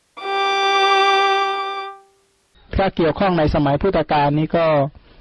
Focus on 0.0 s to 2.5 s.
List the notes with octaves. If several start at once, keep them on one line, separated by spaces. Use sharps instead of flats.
G4 D6